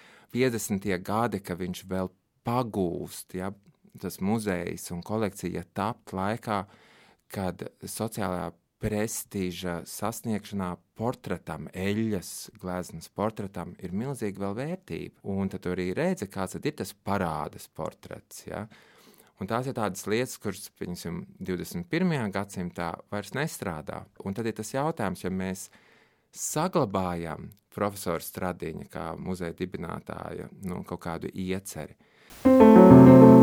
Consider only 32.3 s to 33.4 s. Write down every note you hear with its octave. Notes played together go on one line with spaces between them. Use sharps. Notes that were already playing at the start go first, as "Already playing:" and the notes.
C4
A3
F#3
C3
C4
A3